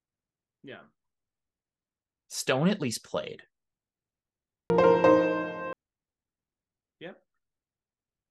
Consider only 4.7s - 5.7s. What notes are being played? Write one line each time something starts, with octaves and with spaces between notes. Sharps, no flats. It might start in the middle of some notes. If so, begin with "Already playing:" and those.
Already playing: F3 A#4
C5
A#4
D#4 C5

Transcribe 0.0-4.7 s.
Yeah. Stone at least played.